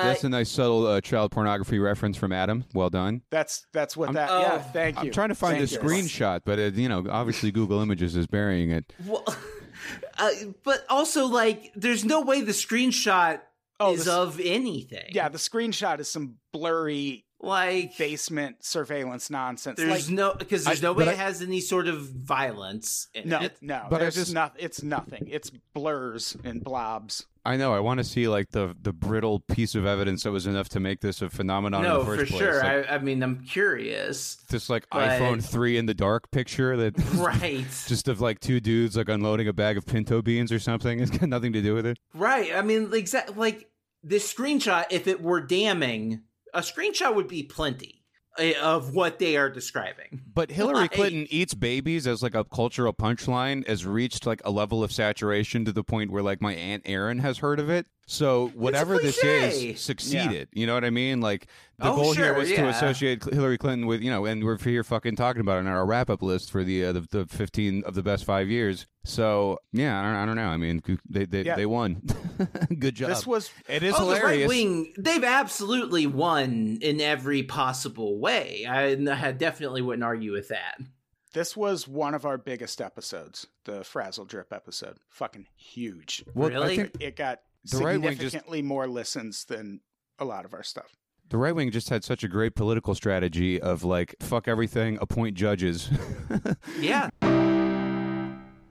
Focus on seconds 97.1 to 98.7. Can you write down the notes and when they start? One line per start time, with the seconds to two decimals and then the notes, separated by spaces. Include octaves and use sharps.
97.22 C2 G3 E4 D#5 D6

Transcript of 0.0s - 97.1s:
that's a nice subtle uh, child pornography reference from Adam. Well done. That's that's what I'm- that. Oh. yeah, thank you. I'm trying to find Thank the you. screenshot, but uh, you know, obviously Google Images is burying it. Well, uh, but also like, there's no way the screenshot Oh, is the of anything. Yeah, the screenshot is some blurry like basement surveillance nonsense. there's like, no because there's I- no way but it has any sort of violence in no, it. no. But I there's just- noth- It's nothing. It's blurs and blobs. I know. I want to see like the the brittle piece of evidence that was enough to make this a phenomenon. in No, the first for place. sure. Like, I, I mean, I'm curious. this like but- iPhone three in the dark picture that Right. just of like two dudes like unloading a bag of pinto beans or something. It's got nothing to do with it. Right. I mean, exact like this screenshot. If it were damning, a screenshot would be plenty Uh, of what they are describing. But Hillary Like- Clinton eats babies as like a cultural punchline has reached like a level of saturation to the point where like my aunt Erin has heard of it. So whatever this is succeeded. You know what I mean? Like the Oh, goal here sure, was to associate Hillary Clinton with you know, and we're here fucking talking about it on our wrap up list for the, uh, the the fifteen of the best five years. So yeah, I don't, I don't know. I mean, they they, Yeah. they won. Good job. This was it is oh, the right hilarious. wing, they've absolutely won in every possible way. I, I definitely wouldn't argue with that. this was one of our biggest episodes, the Frazzle Drip episode. Fucking huge. Well, Really? I think It got The right wing just- significantly more listens than a lot of our stuff. The right wing just had such a great political strategy of like fuck everything, appoint judges, Yeah.